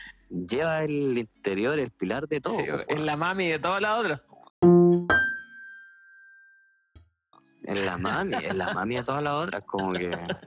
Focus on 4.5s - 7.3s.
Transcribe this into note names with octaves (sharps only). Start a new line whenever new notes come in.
F3
G6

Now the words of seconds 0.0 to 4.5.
lleva el interior, el pilar de todo. Sí, es la mami de todas las otras.